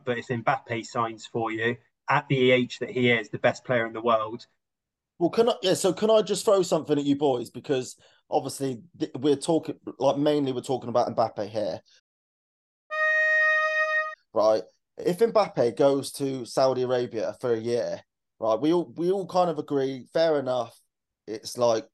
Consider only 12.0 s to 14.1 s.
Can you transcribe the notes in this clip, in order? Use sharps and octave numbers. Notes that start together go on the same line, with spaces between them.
D#5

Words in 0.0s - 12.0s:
But if Mbappe signs for you at the age that he is, the best player in the world, Well, can I? Yeah. So, can I just throw something at you boys because obviously th- we're talking like mainly we're talking about Mbappe here,